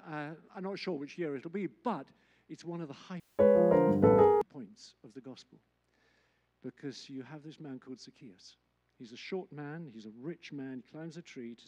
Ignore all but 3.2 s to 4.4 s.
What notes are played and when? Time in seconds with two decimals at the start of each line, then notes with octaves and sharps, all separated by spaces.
3.39 G#3 B4 C#5
3.55 F3
3.71 D3 A#4 C5
3.87 G2
4.02 A1 A4 B4
4.18 G#4 A#4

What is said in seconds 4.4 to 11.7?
points of the Gospel because you have this man called Zacchaeus. He's a short man, he's a rich man, he climbs a tree to